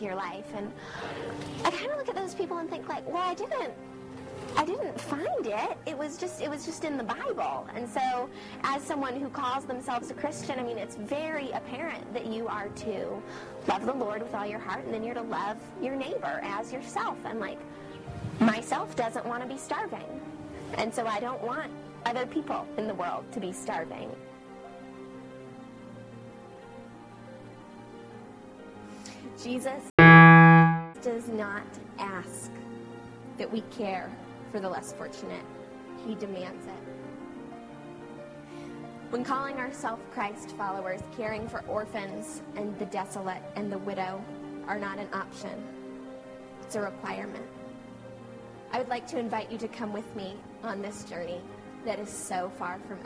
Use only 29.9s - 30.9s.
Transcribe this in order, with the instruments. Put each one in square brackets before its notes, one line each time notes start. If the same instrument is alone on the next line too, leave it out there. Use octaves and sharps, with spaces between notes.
[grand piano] E3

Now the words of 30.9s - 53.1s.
does not ask that we care for the less fortunate. He demands it. When calling ourselves Christ followers, caring for orphans and the desolate and the widow are not an option. It's a requirement. I would like to invite you to come with me on this journey that is so far from